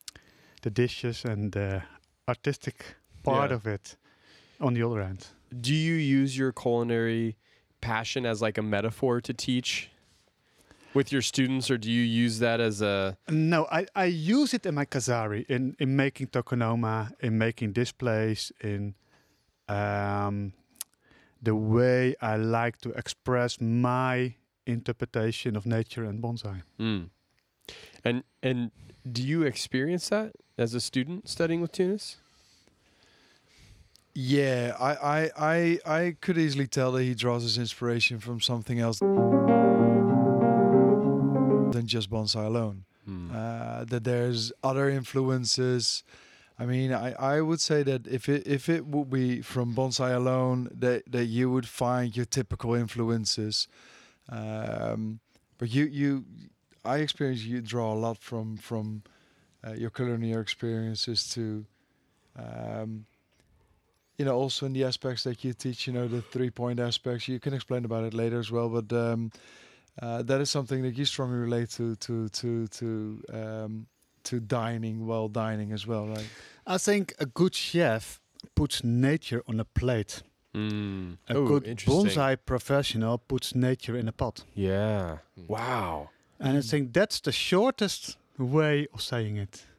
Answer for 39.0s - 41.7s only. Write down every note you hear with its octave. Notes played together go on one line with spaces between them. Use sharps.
G3
A#2
C#4
A#3
G3
A#2
G3
C3
C3
A#3
G3
C3
G#3
C#3
C#3
C4
G#3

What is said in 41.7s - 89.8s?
than just bonsai alone. uh, that there's other influences. I mean, I, I would say that if it if it would be from bonsai alone, that that you would find your typical influences. Um, but you you I experience you draw a lot from from uh, your culinary experiences to um, you know also in the aspects that you teach you know the three point aspects you can explain about it later as well but um, uh, that is something that you strongly relate to to to to um, to dining while dining as well right I think a good chef puts nature on a plate. Mm. A Oh, good bonsai professional puts nature in a pot. Yeah. Wow. And I think that's the shortest way of saying it.